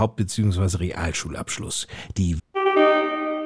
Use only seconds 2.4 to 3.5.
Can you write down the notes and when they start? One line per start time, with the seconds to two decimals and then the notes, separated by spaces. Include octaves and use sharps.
2.55 G4
2.66 G4
2.76 D#4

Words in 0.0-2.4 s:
Haupt- bzw. Realschulabschluss. Die